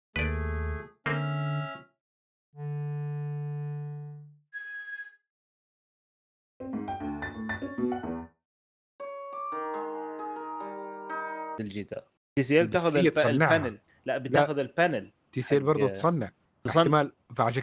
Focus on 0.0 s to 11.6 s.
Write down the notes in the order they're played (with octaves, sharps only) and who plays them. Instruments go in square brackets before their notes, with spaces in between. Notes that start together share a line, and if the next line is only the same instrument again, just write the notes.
[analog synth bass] D#2 [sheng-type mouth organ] A3 G#4 [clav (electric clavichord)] B4 D5
[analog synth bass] D3 [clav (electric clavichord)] A#3 C4 [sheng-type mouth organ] C#4 E5 F6
[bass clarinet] D3
[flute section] G#6
[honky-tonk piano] C4
G#2
G5
D2
A6
A2
A6
C#4
B2
F#5
E2
[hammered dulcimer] C#5
D6
D#3
G#3
G#4
A#4
G3
D#4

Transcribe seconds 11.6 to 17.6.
الجي ترى تي سي ال بتاخذ. البانل لا بتاخذ البانل تي سي ال برضه تصنع تصنع. احتمال فعشان